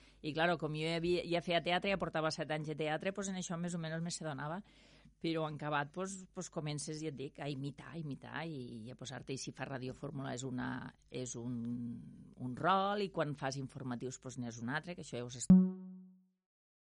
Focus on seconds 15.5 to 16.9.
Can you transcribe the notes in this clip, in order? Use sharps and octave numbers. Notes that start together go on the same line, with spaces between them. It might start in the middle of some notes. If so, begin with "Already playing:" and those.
Already playing: F#3